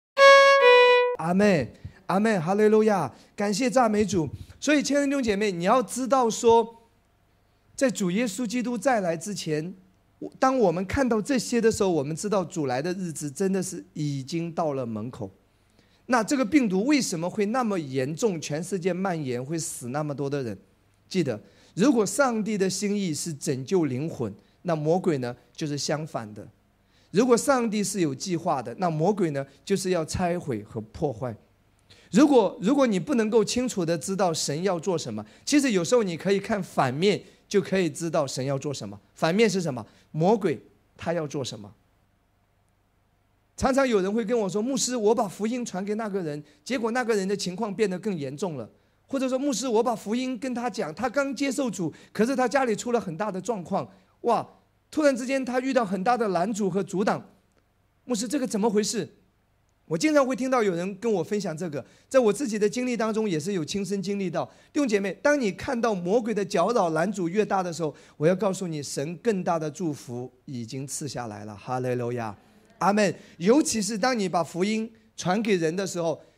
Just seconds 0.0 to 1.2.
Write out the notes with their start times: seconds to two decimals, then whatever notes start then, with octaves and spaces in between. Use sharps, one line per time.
0.19 C#5
0.62 B4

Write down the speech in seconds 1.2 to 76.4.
阿门，阿门，哈利路亚！感谢赞美主。所以，亲爱的弟兄姐妹，你要知道说，在主耶稣基督再来之前，当我们看到这些的时候，我们知道主来的日子真的是已经到了门口。那这个病毒为什么会那么严重？全世界蔓延会死那么多的人？记得，如果上帝的心意是拯救灵魂，那魔鬼呢就是相反的。如果上帝是有计划的，那魔鬼呢就是要拆毁和破坏。如果如果你不能够清楚的知道神要做什么，其实有时候你可以看反面就可以知道神要做什么。反面是什么？魔鬼他要做什么？常常有人会跟我说：“牧师，我把福音传给那个人，结果那个人的情况变得更严重了。”或者说：“牧师，我把福音跟他讲，他刚接受主，可是他家里出了很大的状况，哇！突然之间他遇到很大的拦阻和阻挡。”牧师，这个怎么回事？我经常会听到有人跟我分享这个，在我自己的经历当中也是有亲身经历到。弟兄姐妹，当你看到魔鬼的搅扰拦阻越大的时候，我要告诉你，神更大的祝福已经赐下来了。哈利路亚。阿门。尤其是当你把福音传给人的时候，